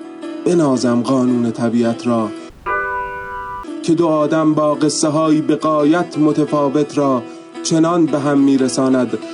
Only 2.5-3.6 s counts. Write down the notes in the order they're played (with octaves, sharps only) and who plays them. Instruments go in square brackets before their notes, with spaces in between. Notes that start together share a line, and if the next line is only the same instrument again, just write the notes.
[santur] G3 B4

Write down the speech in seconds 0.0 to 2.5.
بنازم قانون طبیعت را